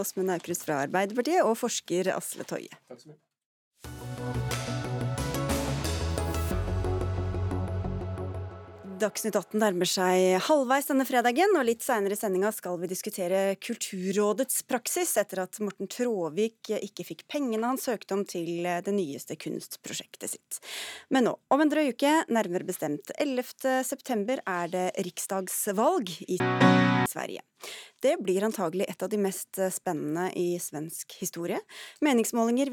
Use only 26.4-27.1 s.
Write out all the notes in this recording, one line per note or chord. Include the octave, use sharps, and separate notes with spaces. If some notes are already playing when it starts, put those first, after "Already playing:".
Already playing: B2 F#3 C#4 F#4
B2 F#3 C#4 F#4